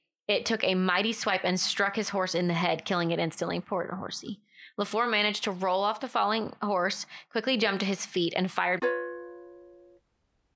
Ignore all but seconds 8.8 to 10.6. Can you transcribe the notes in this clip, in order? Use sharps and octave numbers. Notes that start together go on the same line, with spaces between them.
F4 B4 C#5